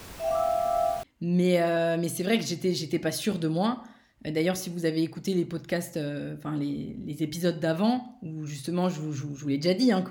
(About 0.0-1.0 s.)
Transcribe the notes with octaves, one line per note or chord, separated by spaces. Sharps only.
E5 F5 G5 D6 E6